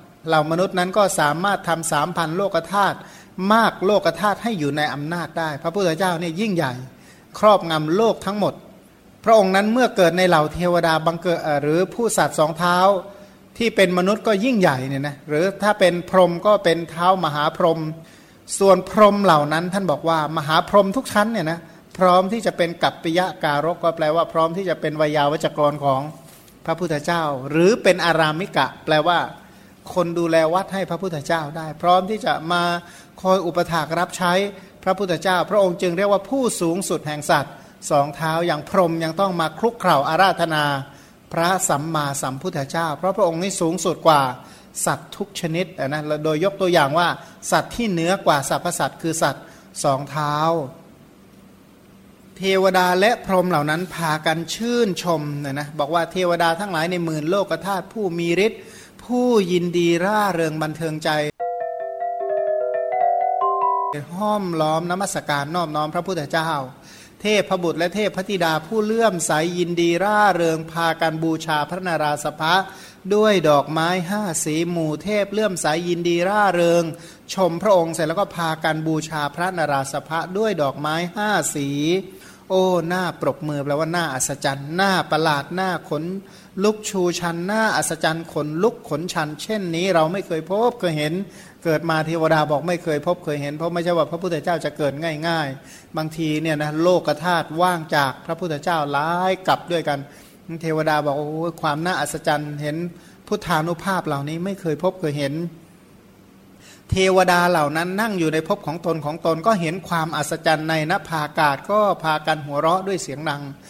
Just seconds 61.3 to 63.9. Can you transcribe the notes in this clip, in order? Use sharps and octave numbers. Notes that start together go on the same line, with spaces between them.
B4 F5
E5
G4 E5
F5
G4 E5
D#5
E5
D#5
B4
E5
F#5
D5 F5
F#5
G4 C6
B5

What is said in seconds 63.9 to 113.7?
ห้อมล้อมนมัสการนอบน้อมพระพุทธเจ้าเทพพบุตรและเทพพธิดาผู้เลื่อมใสยยินดีร่าเริงพากันบูชาพระนาราสภะด้วยดอกไม้ห้าสีหมู่เทพเลื่อมใสยยินดีร่าเริงชมพระองค์เสร็จแล้วก็พากันบูชาพระนาราสภะด้วยดอกไม้ห้าสีโอ้หน้าปรบมือแปลว่าหน้าอัศจรรย์หน้าประหลาดหน้าขนลุกชูชันหน้าอัศจรรย์ขนลุกขนชัน เช่นนี้เราไม่เคยพบเคยเห็นเกิดมาเทวดาบอกไม่เคยพบเคยเห็น เพราะไม่ใช่ว่าพระพุทธเจ้าจะเกิดง่าย ๆ บางทีเนี่ยนะโลกธาตุว่างจากพระพุทธเจ้าหลายกลับด้วยกันเทวดาบอกโอ้ความน่าอัศจรรย์เห็นพุทธานุภาพเหล่านี้ไม่เคยพบเคยเห็นเทวดาเหล่านั้นนั่งอยู่ในภพของตนของตนก็เห็นความอัศจรรย์ในนภาอากาศก็พากันหัวเราะด้วยเสียงดัง